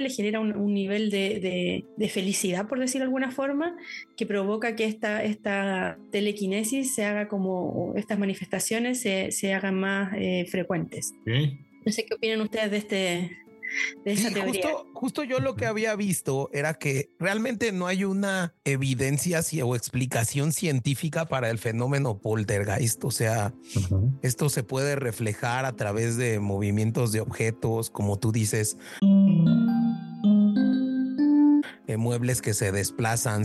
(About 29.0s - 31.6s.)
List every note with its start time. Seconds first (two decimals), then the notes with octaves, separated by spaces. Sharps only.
29.02 G3
29.27 E3
29.46 A#3
29.68 G5
30.24 G#3
30.56 C4
30.73 C4
31.18 D4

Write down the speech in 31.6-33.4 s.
eh, muebles que se desplazan,